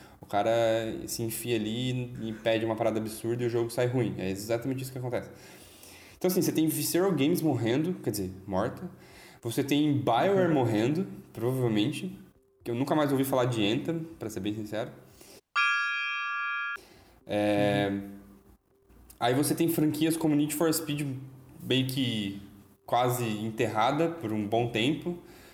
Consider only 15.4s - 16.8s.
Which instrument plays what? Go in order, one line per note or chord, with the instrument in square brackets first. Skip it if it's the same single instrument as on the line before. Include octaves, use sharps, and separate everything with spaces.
[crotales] D6 F6 G#6 D7 D#7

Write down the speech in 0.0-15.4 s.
O cara se enfia ali e pede uma parada absurda e o jogo sai ruim. É exatamente isso que acontece. Então, assim, você tem Visceral Games morrendo, quer dizer, morta. Você tem BioWare morrendo, provavelmente. Que eu nunca mais ouvi falar de Anthem, para ser bem sincero.